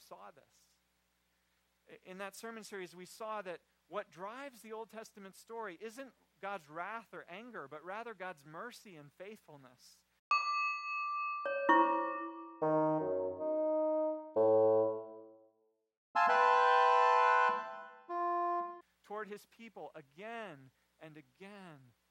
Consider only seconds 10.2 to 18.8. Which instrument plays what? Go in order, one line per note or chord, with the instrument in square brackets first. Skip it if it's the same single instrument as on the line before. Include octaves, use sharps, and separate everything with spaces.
[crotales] D6
[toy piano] C#5
E4 C5 C#6
[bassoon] D#3
F#2
D#4
A2
[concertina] F5 G#5 A5 C6 E6
B4 E5 G5 A5 C6 F#6
F4